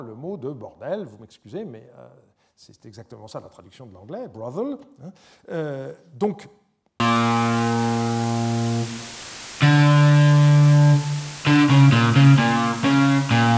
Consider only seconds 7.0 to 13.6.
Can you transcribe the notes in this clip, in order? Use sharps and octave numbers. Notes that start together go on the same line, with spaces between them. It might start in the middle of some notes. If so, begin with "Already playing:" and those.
Already playing: A#2
D3
D3
C#3
A#2
C#3
A#2
C#3
A#2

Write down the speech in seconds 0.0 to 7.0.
le mot de bordel, vous m'excusez, mais euh, c'est exactement ça la traduction de l'anglais, brothel. Hein. donc,